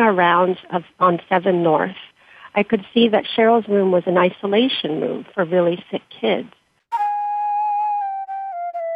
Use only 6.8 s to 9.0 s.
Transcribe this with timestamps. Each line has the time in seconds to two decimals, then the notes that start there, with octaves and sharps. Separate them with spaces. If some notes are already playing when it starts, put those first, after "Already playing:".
6.92 A#5
6.98 G#5
8.01 G5
8.28 G5
8.52 F5
8.74 F5
8.79 E5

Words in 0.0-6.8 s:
our rounds of, on 7 North. I could see that Cheryl's room was an isolation room for really sick kids.